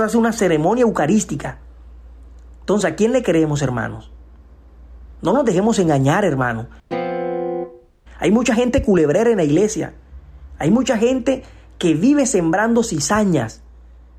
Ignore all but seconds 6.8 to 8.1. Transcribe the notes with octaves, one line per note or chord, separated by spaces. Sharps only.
F3 B3 C4 F4